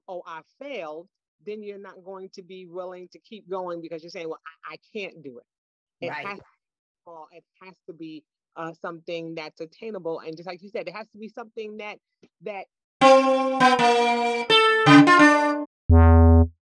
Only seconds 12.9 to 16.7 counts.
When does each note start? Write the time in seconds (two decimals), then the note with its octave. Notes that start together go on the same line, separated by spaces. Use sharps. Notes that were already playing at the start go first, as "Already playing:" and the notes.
13.01 C4
13.60 B3
13.79 A#3
14.50 A4
14.86 C#3
15.07 F4
15.19 D4
15.90 E2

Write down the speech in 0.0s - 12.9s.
oh, I failed, then you're not going to be willing to keep going because you're saying, well, I, I can't do it. It, right. has, to, it has to be uh, something that's attainable. And just like you said, it has to be something that that